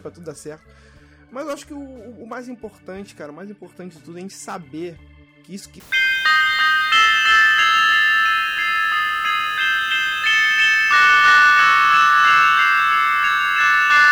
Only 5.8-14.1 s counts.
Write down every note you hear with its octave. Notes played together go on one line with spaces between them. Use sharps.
G6 C7 D#7 G7
D#6 G6 A#6
D#6 G6 A#6
E6 A6 C7 E7 G7
E6 A6 C7 E7 G7
G#6 C7 F7
G#6 C7 F7
G#6 C7 D#7
G#6 C7 D#7
D#6 G#6 C7 D#7 F#7
D#6 G#6 C7 D#7 F#7
G6 C7 E7 G7
G6 C7 E7 G7
A6 C#7 E7 G7
A6 C#7 E7 G7
D6 F#6 A#6
D6 F#6 A#6
C#6 E6 G#6 C#7 E7
C#6 E6 G#6 C#7 E7
G6 C7 F7
G6 C7 F7
E6 G#6 C#7 F7
E6 G#6 C#7 F7
D6 F#6 A6 C7 E7
D6 F#6 A6 C7 E7